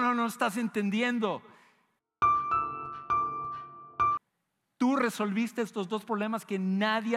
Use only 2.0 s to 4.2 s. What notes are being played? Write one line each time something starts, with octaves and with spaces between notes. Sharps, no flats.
D6
E6
D6
D6